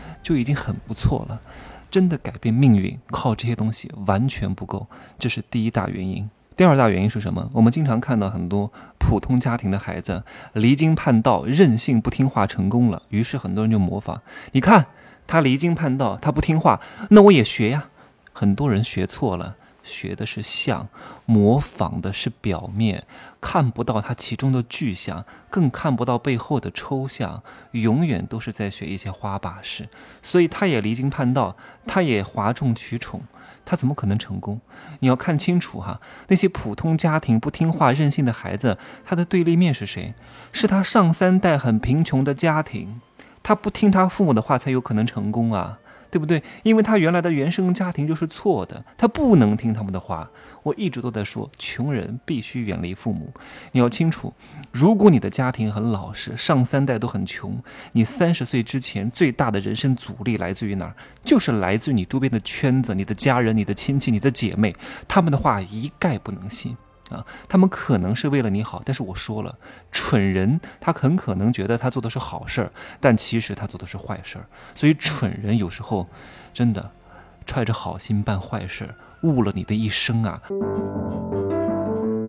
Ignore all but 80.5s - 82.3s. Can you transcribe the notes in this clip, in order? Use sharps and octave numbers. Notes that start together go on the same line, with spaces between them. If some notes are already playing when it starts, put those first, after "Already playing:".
Already playing: G3
G1
G1
F1
F1
G2
E4
G1
A3
A2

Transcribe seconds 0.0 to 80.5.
就已经很不错了。真的改变命运，靠这些东西完全不够，这是第一大原因。第二大原因是什么？我们经常看到很多普通家庭的孩子离经叛道、任性不听话成功了，于是很多人就模仿。你看他离经叛道，他不听话，那我也学呀。很多人学错了。学的是像，模仿的是表面，看不到它其中的具象，更看不到背后的抽象，永远都是在学一些花把式，所以他也离经叛道，他也哗众取宠，他怎么可能成功？你要看清楚哈，那些普通家庭不听话、任性的孩子，他的对立面是谁？是他上三代很贫穷的家庭，他不听他父母的话，才有可能成功啊。对不对？因为他原来的原生家庭就是错的，他不能听他们的话。我一直都在说，穷人必须远离父母。你要清楚，如果你的家庭很老实，上三代都很穷，你三十岁之前最大的人生阻力来自于哪儿？就是来自于你周边的圈子、你的家人、你的亲戚、你的姐妹，他们的话一概不能信。啊，他们可能是为了你好，但是我说了，蠢人他很可能觉得他做的是好事儿，但其实他做的是坏事儿。所以蠢人有时候真的揣着好心办坏事，误了你的一生啊！